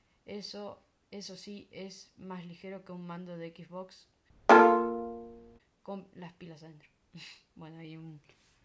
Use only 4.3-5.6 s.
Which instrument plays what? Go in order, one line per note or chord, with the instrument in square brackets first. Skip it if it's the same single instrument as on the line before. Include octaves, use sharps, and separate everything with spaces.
[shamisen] A#3 F4 A4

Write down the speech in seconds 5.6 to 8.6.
con las pilas adentro. bueno, hay un,